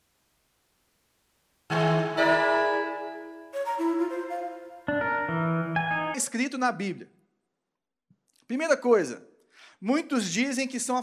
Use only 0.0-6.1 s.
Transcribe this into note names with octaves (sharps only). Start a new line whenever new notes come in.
D#3 G#3
E4 G#4 A#4 D5
C#5
A#5
E4
F4
C5
F5
D4
A#4
E3
G#5
D#4